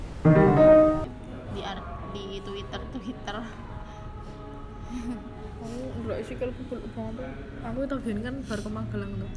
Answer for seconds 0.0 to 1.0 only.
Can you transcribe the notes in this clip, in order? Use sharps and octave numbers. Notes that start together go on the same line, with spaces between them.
D#3
G3
D3
D#4
D#4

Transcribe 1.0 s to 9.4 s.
di di twitter twitter aku ndelok isi kalau apa aku itu gini kan baru ke Magelang tuh.